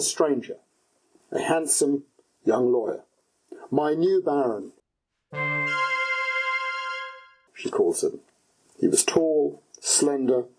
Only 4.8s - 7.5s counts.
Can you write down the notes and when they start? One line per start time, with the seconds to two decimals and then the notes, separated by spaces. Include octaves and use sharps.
5.32 D3 C5
5.65 C6 F6 G#6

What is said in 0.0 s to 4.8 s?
stranger, a handsome young lawyer. My new baron,